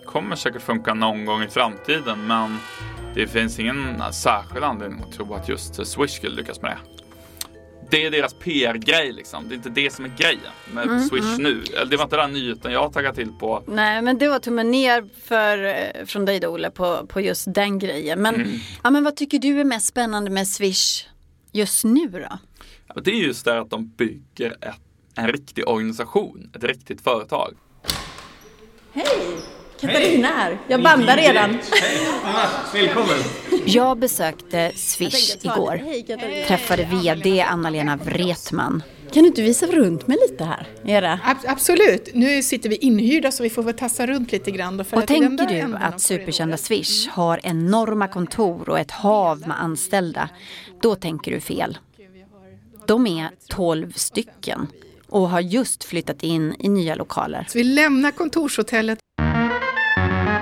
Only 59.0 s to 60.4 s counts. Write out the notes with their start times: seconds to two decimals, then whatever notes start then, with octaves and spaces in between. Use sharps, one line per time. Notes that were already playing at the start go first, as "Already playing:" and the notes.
59.18 D#2
59.35 A#3
59.50 B4
59.62 C5
59.77 A5
59.97 F#2
60.11 F#2
60.27 G#3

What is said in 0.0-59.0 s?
kommer säkert funka någon gång i framtiden, men det finns ingen särskild anledning att tro att just Swish skulle lyckas med det. Det är deras PR-grej liksom. Det är inte det som är grejen med mm, Swish mm. nu. Det var inte den nyheten jag taggade till på. Nej, men det var tummen ner för, eh, från dig då Olle på, på just den grejen. Men, mm. ja, men vad tycker du är mest spännande med Swish just nu då? Ja, det är just det att de bygger ett en riktig organisation, ett riktigt företag. Hej! Katarina här. Jag bandar redan. Hej! Välkommen! Jag besökte Swish igår. Träffade VD Anna-Lena Wretman. Kan du inte visa runt mig lite här? Era? Absolut. Nu sitter vi inhyrda så vi får väl tassa runt lite grann. och tänker du att superkända Swish har enorma kontor och ett hav med anställda, då tänker du fel. De är 12 stycken och har just flyttat in i nya lokaler. Så vi lämnar kontorshotellet